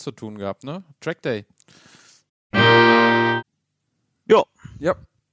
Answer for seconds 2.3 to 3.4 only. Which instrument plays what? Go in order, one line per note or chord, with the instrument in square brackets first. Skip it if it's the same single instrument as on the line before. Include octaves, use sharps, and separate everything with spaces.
[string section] A#2 [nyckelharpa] D#4 G4